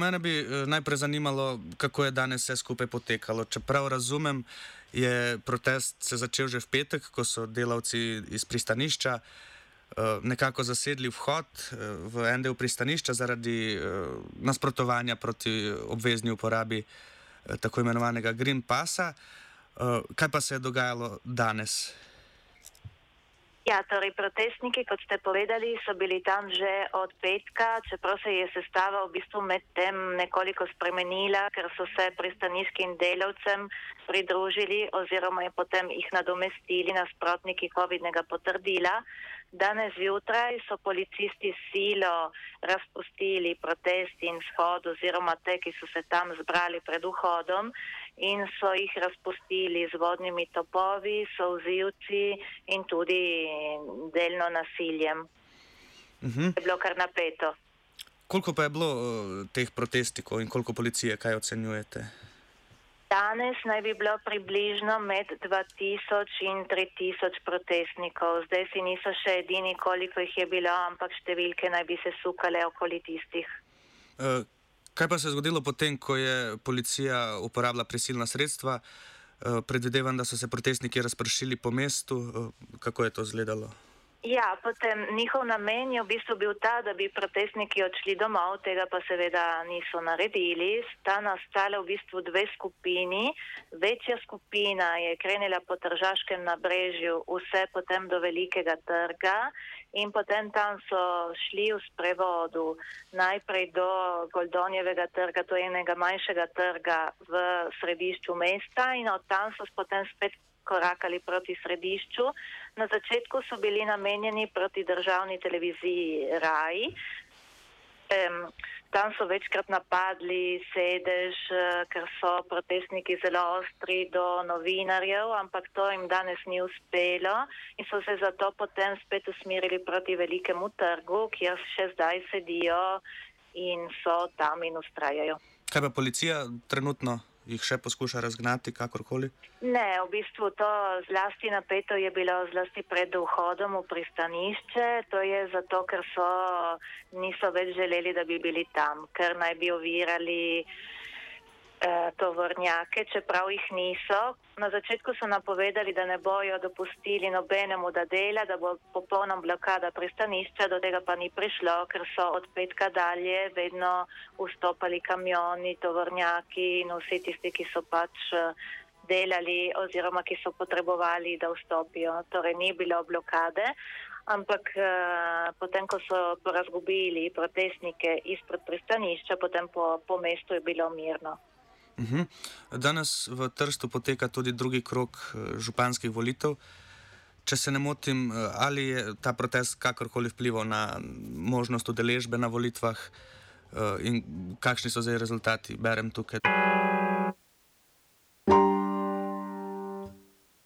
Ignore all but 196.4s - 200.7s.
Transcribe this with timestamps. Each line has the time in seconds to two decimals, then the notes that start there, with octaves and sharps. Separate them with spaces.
196.45 F#3 G3 G#4 B4
198.47 G3 D4 G4 A#5 C6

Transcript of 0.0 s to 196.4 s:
mene bi uh, najprej zanimalo, kako je danes vse skupaj potekalo. Čeprav razumem, je protest se začel že v petek, ko so delavci iz pristanišča uh, nekako zasedli vhod uh, v en del pristanišča zaradi uh, nasprotovanja proti obvezni uporabi uh, tako imenovanega Green Passa. Uh, kaj pa se je dogajalo danes? Ja, torej protestniki, kot ste povedali, so bili tam že od petka, čeprav se je sestava v bistvu med tem nekoliko spremenila, ker so se pristaniškim delavcem pridružili oziroma je potem jih nadomestili nasprotniki COVID-nega potrdila. Danes zjutraj so policisti silo razpustili protest in shod oziroma te, ki so se tam zbrali pred vhodom in so jih razpustili z vodnimi topovi, sozivci in tudi delno nasiljem. Uh -huh. Je bilo kar napeto. Koliko pa je bilo uh, teh protestikov in koliko policije, kaj ocenjujete? Danes naj bi bilo približno med 2000 in 3000 protestnikov. Zdaj si niso še edini, koliko jih je bilo, ampak številke naj bi se sukale okoli tistih. Uh, kaj pa se je zgodilo potem, ko je policija uporabila prisilna sredstva? Uh, predvidevam, da so se protestniki razpršili po mestu. Uh, kako je to izgledalo? Ja, potem njihov namen je v bistvu bil ta, da bi protestniki odšli domov, tega pa seveda niso naredili. Sta nastala v bistvu dve skupini. Večja skupina je krenila po Tržaškem nabrežju, vse potem do Velikega trga in potem tam so šli v sprevodu najprej do Goldonjevega trga, to je enega manjšega trga v središču mesta in od tam so potem spet korakali proti središču. Na začetku so bili namenjeni proti državni televiziji RAI. Um, tam so večkrat napadli sedež, ker so protestniki zelo ostri do novinarjev, ampak to jim danes ni uspelo in so se zato potem spet usmerili proti velikemu trgu, kjer še zdaj sedijo in so tam in ustrajajo. Kaj pa policija trenutno? Jih še poskuša razgnati, kakorkoli? Ne, v bistvu to zlasti napeto je bilo zlasti pred vhodom v pristanišče. To je zato, ker so niso več želeli, da bi bili tam, ker naj bi ovirali tovornjake, čeprav jih niso. Na začetku so napovedali, da ne bojo dopustili nobenemu, da dela, da bo popolna blokada pristanišča, do tega pa ni prišlo, ker so od petka dalje vedno vstopali kamioni, tovornjaki in vsi tisti, ki so pač eh, delali oziroma ki so potrebovali, da vstopijo. Torej ni bilo blokade. Ampak uh, potem, ko so razgubili protestnike izpred pristanišča, potem po, po mestu je bilo mirno. Uhum. Danes v Trstu poteka tudi drugi krok eh, županskih volitev. Če se ne motim, eh, ali je ta protest kakorkoli vplival na možnost udeležbe na volitvah eh, in kakšni so zdaj rezultati? Berem tukaj,